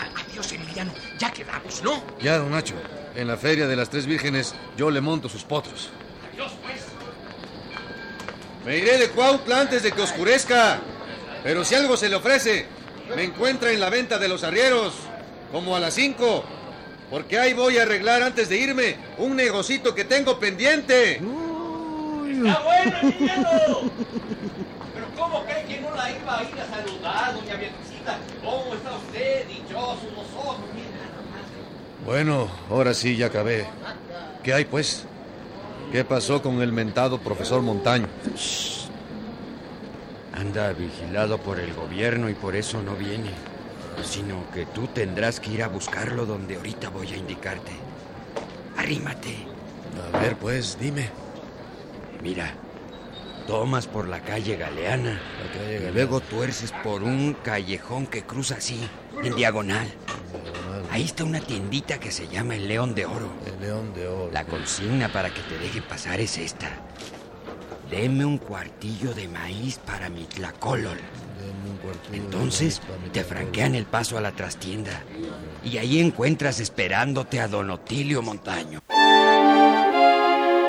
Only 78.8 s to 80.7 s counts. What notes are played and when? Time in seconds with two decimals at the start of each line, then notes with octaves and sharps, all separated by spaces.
78.93 A3 D4 G4 A5
79.43 G5
79.92 C#4 F4 G#4 F5